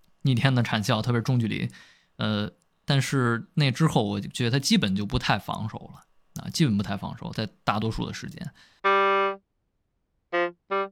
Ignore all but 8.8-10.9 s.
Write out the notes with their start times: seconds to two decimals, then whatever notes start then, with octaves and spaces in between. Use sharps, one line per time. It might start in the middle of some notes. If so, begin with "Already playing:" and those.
8.84 G3
10.33 F3
10.71 G3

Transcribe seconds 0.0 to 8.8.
逆天的产效，特别中距离。呃，但是那之后，我觉得他基本就不太防守了啊，基本不太防守，在大多数的时间。